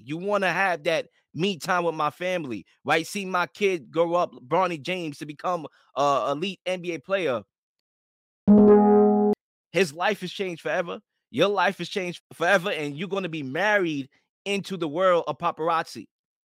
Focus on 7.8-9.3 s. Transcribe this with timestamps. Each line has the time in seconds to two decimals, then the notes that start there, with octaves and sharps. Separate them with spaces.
8.48 G#3
8.58 B3
8.68 G#4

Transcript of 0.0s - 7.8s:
You want to have that me time with my family, right? See my kid grow up, Bronny James, to become a elite NBA player.